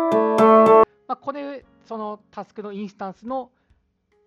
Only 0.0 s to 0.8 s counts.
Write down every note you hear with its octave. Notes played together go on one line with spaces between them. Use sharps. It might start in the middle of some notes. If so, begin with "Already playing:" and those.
Already playing: E4 D5
A3
A3
A3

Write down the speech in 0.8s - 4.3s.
まあ、これ、そのタスクのインスタンスの